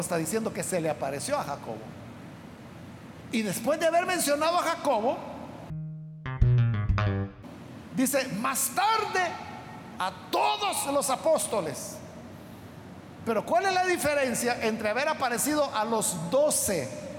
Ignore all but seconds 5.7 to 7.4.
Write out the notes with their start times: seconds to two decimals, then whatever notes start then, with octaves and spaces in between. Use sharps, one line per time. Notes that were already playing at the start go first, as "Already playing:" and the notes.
Already playing: D#3
6.25 C3
6.41 B2
6.58 A#2
6.74 G#2
6.89 G2
6.98 G#2
7.06 G2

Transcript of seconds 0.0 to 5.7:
está diciendo que se le apareció a Jacobo. Y después de haber mencionado a Jacobo,